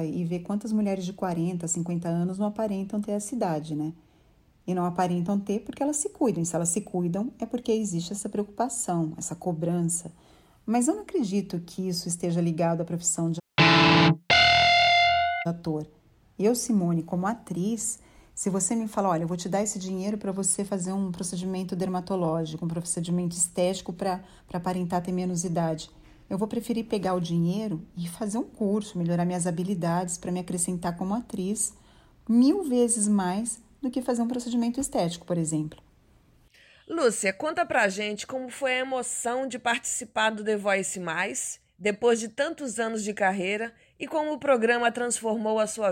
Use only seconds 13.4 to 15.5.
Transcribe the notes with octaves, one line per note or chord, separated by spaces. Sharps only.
D3 E3
F5 F#5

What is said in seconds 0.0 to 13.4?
e ver quantas mulheres de 40, 50 anos não aparentam ter essa idade, né? E não aparentam ter porque elas se cuidam. E se elas se cuidam, é porque existe essa preocupação, essa cobrança. Mas eu não acredito que isso esteja ligado à profissão de